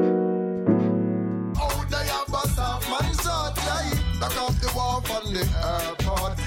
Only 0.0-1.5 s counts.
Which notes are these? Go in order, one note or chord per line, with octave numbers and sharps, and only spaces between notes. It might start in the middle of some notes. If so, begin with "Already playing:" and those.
Already playing: F#3 A#3 D#4 F#4 B4
A2 F#3 B3